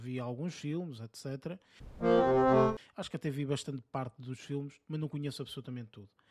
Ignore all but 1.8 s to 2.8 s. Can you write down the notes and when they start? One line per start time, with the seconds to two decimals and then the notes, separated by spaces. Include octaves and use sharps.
2.01 F3 A#3
2.17 C4
2.23 C3
2.35 C4
2.45 C3
2.52 A3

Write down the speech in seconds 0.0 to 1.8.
Vi alguns filmes, etc.